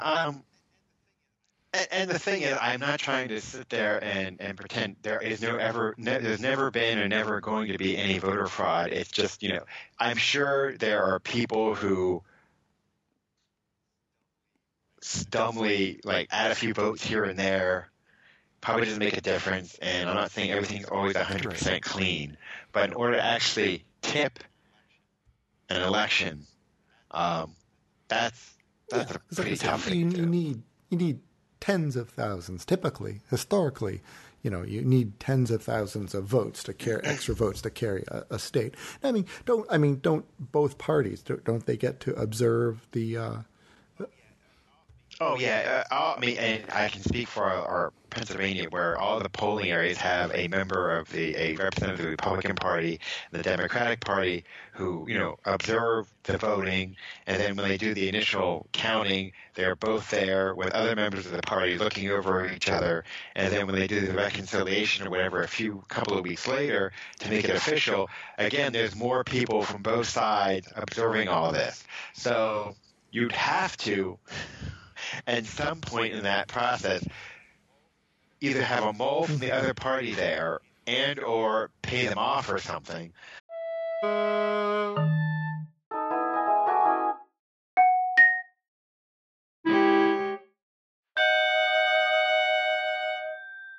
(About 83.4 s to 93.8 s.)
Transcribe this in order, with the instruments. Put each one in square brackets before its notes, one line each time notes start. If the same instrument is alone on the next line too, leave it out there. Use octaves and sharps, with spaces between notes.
[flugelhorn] E5
[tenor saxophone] G#3
[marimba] D#3 [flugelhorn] A5
[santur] D#4 A4
B3 E4
D#5 G#5
G#3 E5
A3 F#4 G#5 D6
C#4 E4 D#5
[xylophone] F#5
A#6
[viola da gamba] G#3 G4 C#5 [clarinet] E4
[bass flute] D#5 [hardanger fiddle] F#5 [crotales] G6